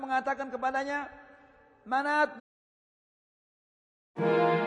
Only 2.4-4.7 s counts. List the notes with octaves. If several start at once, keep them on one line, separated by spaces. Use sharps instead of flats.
E3 G#3 A#3 F4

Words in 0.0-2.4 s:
mengatakan kepadanya, "Manat